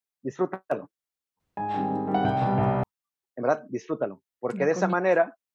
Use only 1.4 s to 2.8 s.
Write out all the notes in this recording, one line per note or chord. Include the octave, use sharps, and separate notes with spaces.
G#2 G#5
D#3 G3 C4
G#2
D#3 G3 C4
F#5
C2 G5
B2 G3
C2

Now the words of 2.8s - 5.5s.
En verdad, disfrútalo. Porque de esa manera,